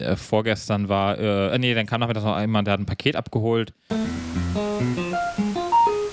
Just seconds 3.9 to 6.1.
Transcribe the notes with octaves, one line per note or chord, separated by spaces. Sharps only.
A3
E2
E2
F2
G#3
B2
F3
F5
G#3
F4
A#5
G#4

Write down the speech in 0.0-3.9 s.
äh, vorgestern war, äh, nee, dann kam nachmittags noch jemand, der hat ein Paket abgeholt.